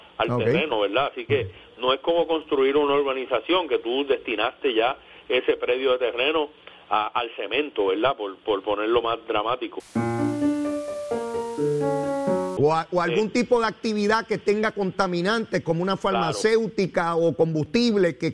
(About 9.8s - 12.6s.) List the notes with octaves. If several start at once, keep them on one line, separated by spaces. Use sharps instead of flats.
A#2
D4
D4
D5
D5
A#3
A#4
D3
C#4
C#4
F#3